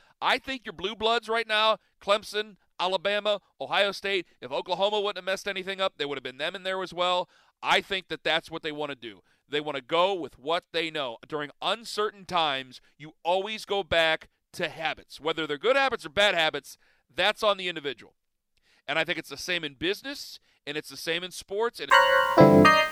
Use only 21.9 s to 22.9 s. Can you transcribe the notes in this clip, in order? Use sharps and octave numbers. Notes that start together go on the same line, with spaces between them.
C5 C#5 A#5 B5 F6 F#6
G2 D3 E3 C4 E4 F4
D5 D#5 A#5 D#6 G6 C7